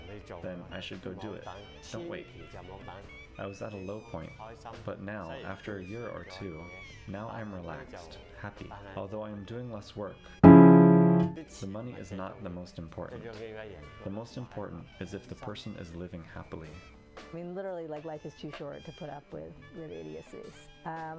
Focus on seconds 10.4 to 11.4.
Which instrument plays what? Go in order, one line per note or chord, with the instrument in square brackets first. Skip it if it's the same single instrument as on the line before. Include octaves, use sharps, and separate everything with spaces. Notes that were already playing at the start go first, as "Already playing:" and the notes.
[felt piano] C#3 F3 C#4 E4 G#4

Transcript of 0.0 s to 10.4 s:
then I should go do it. Don't wait. I was at a low point, but now, after a year or two, now I'm relaxed, happy. Although I am doing less work,